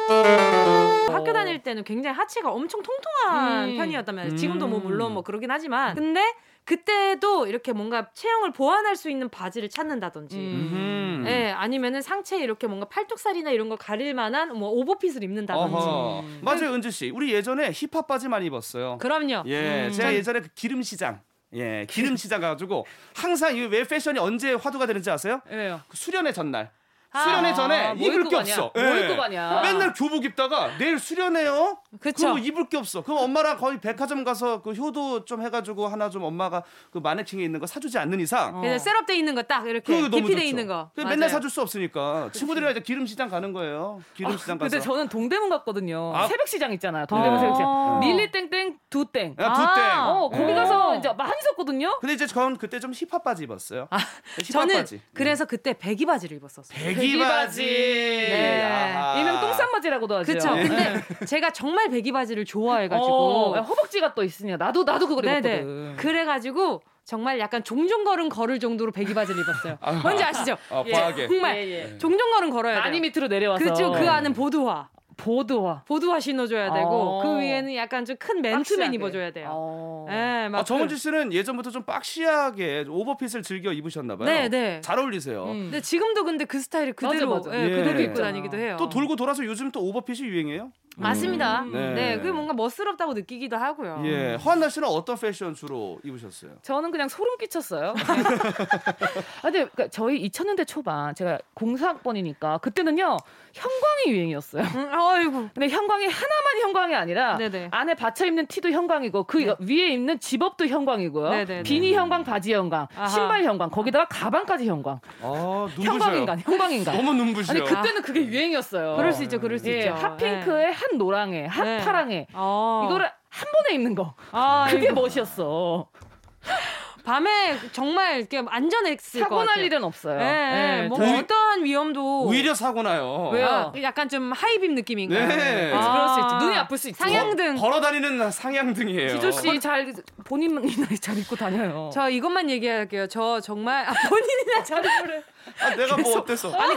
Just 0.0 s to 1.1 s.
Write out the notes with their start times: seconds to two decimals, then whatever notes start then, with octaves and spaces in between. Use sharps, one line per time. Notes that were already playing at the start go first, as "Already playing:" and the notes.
Already playing: A4
0.10 A3
0.23 G#3
0.38 G3
0.52 F#3
0.65 F3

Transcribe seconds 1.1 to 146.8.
학교 다닐 때는 굉장히 하체가 엄청 통통한 음. 말이에요. 음. 지금도 뭐 물론 뭐 그러긴 하지만. 근데 그때도 이렇게 뭔가 체형을 보완할 수 있는 바지를 찾는다든지. 음. 예, 아니면은 상체에 이렇게 뭔가 팔뚝살이나 이런 걸 가릴 만한 뭐 오버핏을 입는다든지. 어허. 맞아요, 은주 씨. 우리 예전에 힙합 바지 많이 입었어요. 그럼요. 예, 음. 제가 전- 예전에 그 기름 시장. 예, 기름 시장 가가지고 항상 이왜 패션이 언제 화두가 되는지 아세요? 왜요? 그 수련회 전날. 아, 수련회 전에 뭐 입을 게? 없어. 예. 뭐 입고 가냐? 맨날 교복 입다가 내일 수련회요? 그쵸. 그럼 입을 게 없어. 그럼 엄마랑 거의 백화점 가서 그 효도 좀 해가지고 하나 좀 엄마가 그 마네킹에 있는 거 사주지 않는 이상. 그냥 셋업돼 있는 거딱 이렇게 좋죠. 있는 거. 그. 맨날 사줄 수 없으니까 친구들이랑 이제 기름 시장 가는 거예요. 기름 시장 가서. 근데 저는 동대문 갔거든요. 아. 새벽 시장 있잖아요. 동대문 아. 새벽 시장. 밀리 땡땡 두 땡. 야, 두 아. 땡. 어, 거기 예. 가서 이제 많이 샀거든요. 근데 이제 전 그때 좀 힙합 바지 입었어요. 힙합 아, 저는 바지. 그래서 그때 배기 바지를 입었었어요. 배기 바지. 네. 아하. 일명 똥쌍바지라고도 하죠. 그쵸. 네. 근데 제가 정말 배기 바지를 좋아해가지고. 어, 허벅지가 또 있으니까 나도 나도 그걸 네네. 입었거든. 그래가지고 정말 약간 종종 걸음 걸을 정도로 배기 바지를 입었어요. 뭔지 아시죠? 아, 예, 과하게. 정말 예, 예. 종종 걸음 걸어야 돼요. 많이 밑으로 내려와서. 그렇죠. 그 안은 보드화. 보드와. 보드화 신어줘야 되고 어. 그 위에는 약간 좀큰 맨투맨 박시하게. 입어줘야 돼요. 어. 예, 막 아, 정은지 그- 씨는 예전부터 좀 박시하게 오버핏을 즐겨 입으셨나 봐요. 네, 네. 잘 어울리세요. 음. 근데 지금도 근데 그 스타일을 그대로 맞아, 맞아. 예, 예. 그대로 입고 있잖아. 다니기도 해요. 또 돌고 돌아서 요즘 또 오버핏이 유행해요. 맞습니다. 네. 네, 그게 뭔가 멋스럽다고 느끼기도 하고요. 예. 허한나 씨는 어떤 패션 주로 입으셨어요? 저는 그냥 소름 끼쳤어요. 아, 근데 그러니까 저희 2000년대 초반 제가 공사학번이니까 그때는요 형광이 유행이었어요. 음, 아이고. 근데 형광이 하나만 형광이 아니라 네네. 안에 받쳐 입는 티도 형광이고 그 네. 위에 입는 집업도 형광이고요. 네네네. 비니 형광, 바지 형광, 아하. 신발 형광, 거기다가 가방까지 형광. 아. 형광인간, 형광인간. 너무 눈부셔. 아니 그때는 그게 유행이었어요. 그럴 수 있죠, 그럴 수 예, 있죠. 핫핑크에 핫 노랑에 핫 네. 파랑에 어. 이거를 한 번에 입는 거. 아, 그게 이거 멋이었어. 밤에 정말 이렇게 안전했을 것 사고 같아요. 날 일은 없어요. 예, 예, 예, 뭔가 오히- 어떠한 위험도 오히려 사고 나요. 왜요? 아, 약간 좀 하이빔 느낌인가요? 네. 그래서 그럴 수 있지. 눈이 아플 수 있지. 상향등. 걸어 다니는 상향등이에요. 지조 씨잘 본인이나 잘 입고 다녀요. 저 이것만 얘기할게요. 저 정말 아, 본인이나 잘 그래. 아, 내가 뭐 어때서? 아니